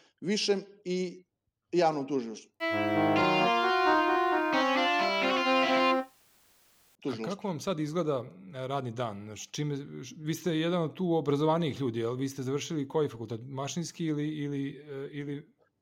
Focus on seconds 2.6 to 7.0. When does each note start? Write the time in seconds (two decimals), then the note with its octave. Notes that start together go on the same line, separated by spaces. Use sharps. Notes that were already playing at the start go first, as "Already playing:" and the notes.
Already playing: E4
2.71 G#2
2.94 D#3
3.17 F#3 F4
3.39 A#3
3.63 F#4
3.86 D#4
4.08 F#4
4.31 D#4
4.53 C4 C#4
4.77 D4 F4
4.99 G3 E4
5.22 C4 F4
5.30 F#4
5.37 F4
5.45 C4
5.63 C4 E4
5.77 F4